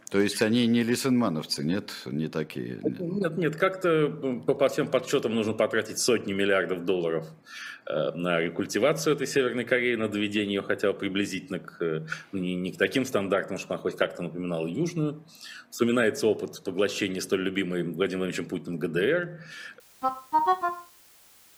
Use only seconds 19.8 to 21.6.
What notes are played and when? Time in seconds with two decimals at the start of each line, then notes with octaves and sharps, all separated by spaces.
20.03 C4
20.33 D#4
20.47 F#4
20.62 F4